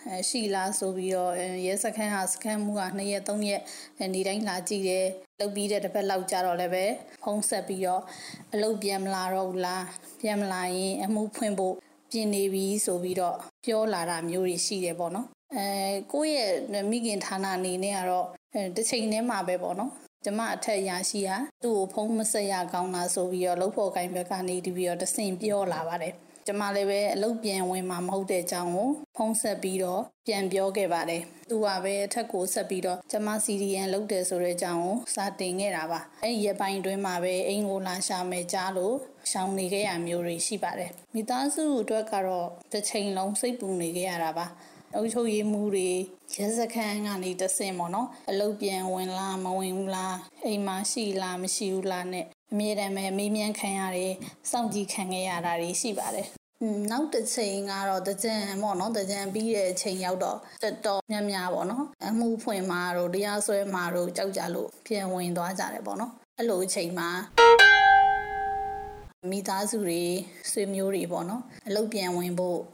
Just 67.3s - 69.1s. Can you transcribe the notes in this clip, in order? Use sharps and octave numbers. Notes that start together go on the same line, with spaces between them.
A#3 A#4 E5
G#4 G5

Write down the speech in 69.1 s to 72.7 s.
မိသားစုတွေဆွေမျိုးတွေပေါ့နော်အလုပ်ပြန်ဝင်ဖို့